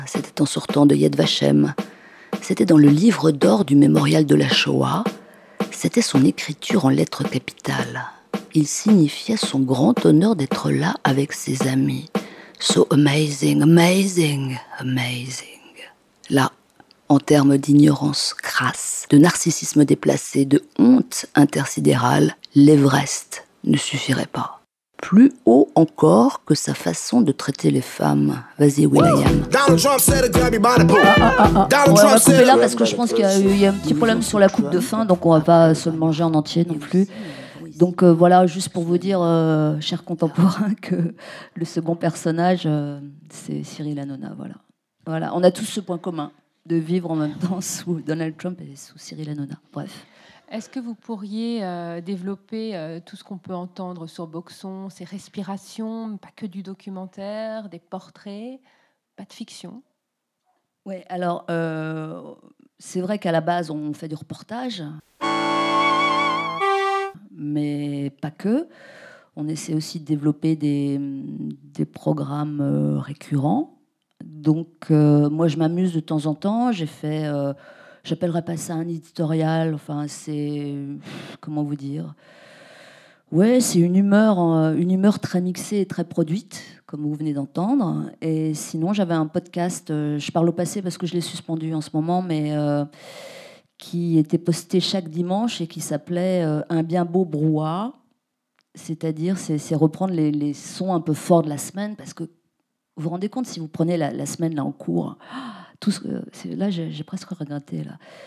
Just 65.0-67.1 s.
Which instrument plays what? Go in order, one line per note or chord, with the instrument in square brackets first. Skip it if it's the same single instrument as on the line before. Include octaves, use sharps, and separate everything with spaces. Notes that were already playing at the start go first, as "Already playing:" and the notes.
[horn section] A2 E3 D4 [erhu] C#6
[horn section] G4